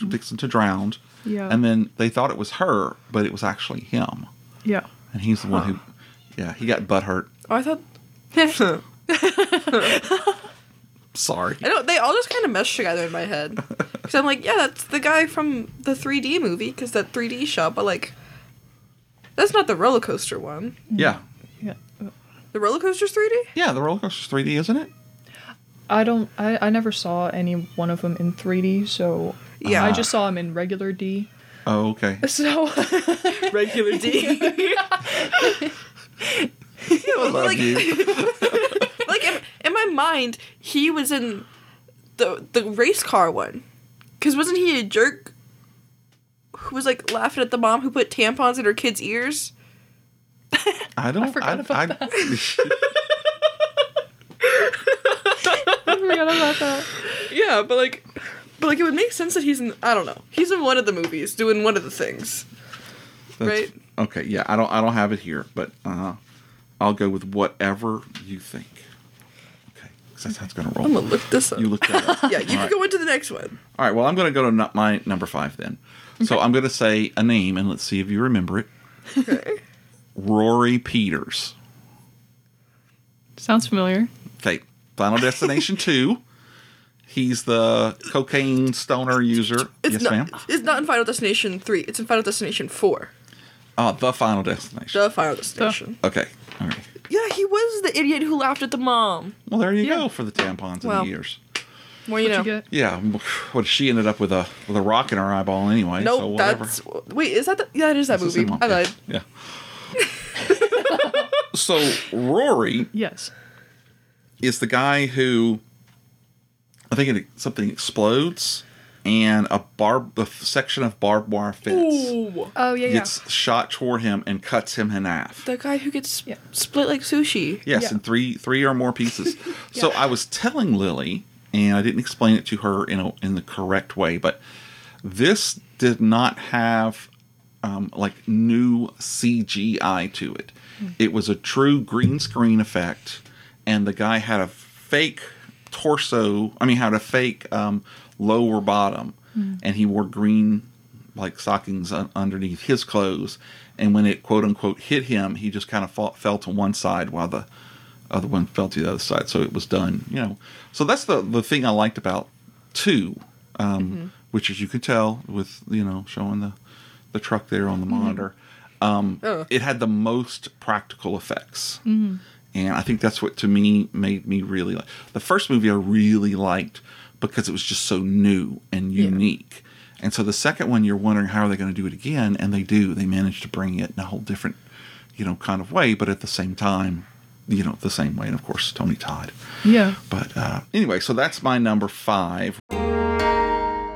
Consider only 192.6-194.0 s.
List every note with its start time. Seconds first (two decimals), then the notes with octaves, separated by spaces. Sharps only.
192.71 D#2 G#3 A#3 G4
193.19 G1 D#4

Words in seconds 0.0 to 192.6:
fixing to drown, Yeah. and then they thought it was her, but it was actually him, Yeah. and he's the one who, yeah, he got butt hurt. oh, I thought. I Sorry. don't. They all just kind of mesh together in my head. Because I'm like, yeah, that's the guy from the 3D movie. Because that 3D shot, but like, that's not the roller coaster one. Yeah, Yeah. The roller coaster's 3D. yeah, the roller coaster's 3D, isn't it? I don't. I, I never saw any one of them in 3D, so Yeah. I just saw them in regular D. Oh, okay. So Regular D. Love like- you. Like in, in my mind, he was in the the race car one. Because wasn't he a jerk who was like laughing at the mom who put tampons in her kids' ears? I don't. I forgot about I, I forgot about that. Yeah, but like, but like it would make sense that he's in. I don't know. He's in one of the movies doing one of the things. That's- Right. Okay. Yeah. I don't. I don't have it here, but uh, I'll go with whatever you think. Okay. 'cause that's how it's gonna roll. I'm gonna look this up. You look that up. yeah, you can Alright. go into the next one. All right. Well, I'm going to go to nu- my number five then. So I'm going to say a name, and let's see if you remember it. Okay. Rory Peters. Sounds familiar. Okay. Final Destination Two. He's the cocaine stoner user. It's yes, not. ma'am. It's not in Final Destination three. It's in Final Destination four. Oh, the Final Destination. The Final Destination. okay. All right. Yeah, he was the idiot who laughed at the mom. Well, there you Yeah. go for the tampons Well, and the ears. Well, you What know. you get? Yeah. What she ended up with a with a rock in her eyeball anyway. Nope, so that's wait. Is that the, yeah? It is that It's the movie. same one. I Yeah. Yeah. so Rory Yes. is the guy who I think it, something explodes and a barb a section of barbed wire fence Ooh, Oh yeah, yeah. gets shot toward him and cuts him in half. the guy who gets Yeah. split like sushi. Yes, Yeah. in three three or more pieces. So I was telling Lily, and I didn't explain it to her in a, in the correct way, but this did not have um, like new CGI to it. It was a true green screen effect, and the guy had a fake torso. I mean, had a fake um, lower bottom, and he wore green like stockings un- underneath his clothes. And when it quote unquote hit him, he just kind of fall, fell to one side while the other one fell to the other side. So it was done, you know. So that's the the thing I liked about two, um, which as you could tell with you know showing the the truck there on the monitor, um, Ugh. it had the most practical effects. And I think that's what to me made me really like the first movie. I really liked because it was just so new and Yeah. unique. And so the second one, you're wondering how are they going to do it again, and they do. They manage to bring it in a whole different, you know, kind of way, but at the same time, you know, the same way. And of course, Tony Todd. Yeah. But uh, anyway, so that's my number five.